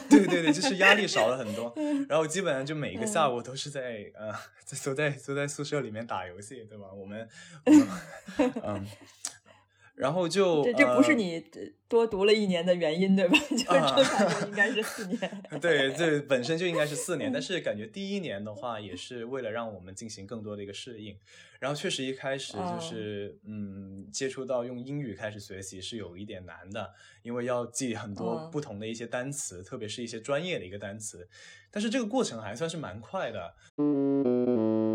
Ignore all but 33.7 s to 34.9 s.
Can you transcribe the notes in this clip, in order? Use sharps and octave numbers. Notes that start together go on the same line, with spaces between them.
D3
C#3
B2
B2
A2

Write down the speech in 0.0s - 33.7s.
对对对，就是压力少了很多。然后基本上就每一个下午都是在呃，坐在坐在宿舍里面打游戏，对吧？我们嗯。然后就这这不是你多读了一年的原因对吧？就是正常就应该是四年。对，这本身就应该是四年，但是感觉第一年的话也是为了让我们进行更多的一个适应。然后确实一开始就是嗯，接触到用英语开始学习是有一点难的，因为要记很多不同的一些单词，特别是一些专业的一个单词。但是这个过程还算是蛮快的。